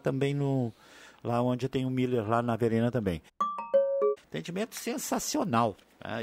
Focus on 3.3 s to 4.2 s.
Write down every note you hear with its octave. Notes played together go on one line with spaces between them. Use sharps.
D6
A#5
C#5
G#4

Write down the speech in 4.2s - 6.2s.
Atendimento sensacional. tá?